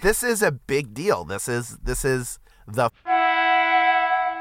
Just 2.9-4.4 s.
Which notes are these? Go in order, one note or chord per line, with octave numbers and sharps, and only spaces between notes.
E4 F#5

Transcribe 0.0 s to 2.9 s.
this is a big deal. This is this is the